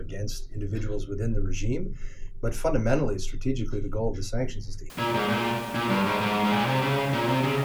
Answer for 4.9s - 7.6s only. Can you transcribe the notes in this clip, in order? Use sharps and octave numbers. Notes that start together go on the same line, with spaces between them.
A#2
G#2
A#2
A#2
G2
G#2
G#2
G#2
A#2
C3
C#3
A#2
C3
C#3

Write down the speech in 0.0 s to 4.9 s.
against individuals within the regime. But fundamentally, strategically, the goal of the sanctions is to